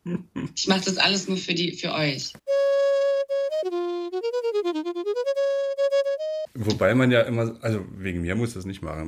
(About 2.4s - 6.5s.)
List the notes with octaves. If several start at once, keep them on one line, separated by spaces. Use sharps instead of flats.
C#5
C#5
D#5
F#4
F4
F#4
A#4
B4
A#4
G#4
F4
D#4
F4
F4
G#4
B4
C#5
C#5
C#5
C#5
C#5
D#5